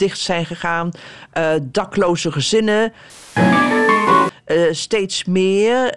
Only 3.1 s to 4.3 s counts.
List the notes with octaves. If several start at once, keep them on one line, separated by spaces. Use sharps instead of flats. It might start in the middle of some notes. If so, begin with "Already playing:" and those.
B1 A2 C3 E3 F#3 G#5
B3 D4 D6 G#6 C#7
A4
G#3 C6 C#6
E3 G3 C#4 F#4 B4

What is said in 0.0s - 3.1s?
dicht zijn gegaan. Uh, dakloze gezinnen.